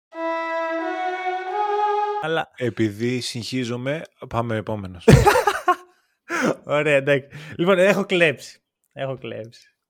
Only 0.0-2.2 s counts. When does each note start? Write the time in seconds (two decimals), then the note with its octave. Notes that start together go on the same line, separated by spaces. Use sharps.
0.15 E4
0.82 F#4
1.49 G#4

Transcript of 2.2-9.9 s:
Αλλά Επειδή συγχύζομαι, πάμε επόμενος. Ωραία, εντάξει. Λοιπόν, έχω κλέψει. Έχω κλέψει.